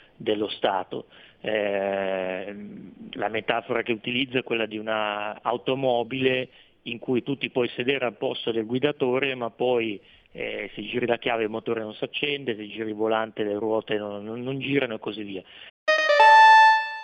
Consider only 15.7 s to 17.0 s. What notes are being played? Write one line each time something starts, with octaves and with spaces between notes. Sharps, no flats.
D#5
D#5
D5
A5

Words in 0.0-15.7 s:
dello Stato. Eh, la metafora che utilizzo è quella di un'automobile in cui tu ti puoi sedere al posto del guidatore, ma poi eh, se giri la chiave il motore non si accende, se giri il volante le ruote non, non, non girano e così via,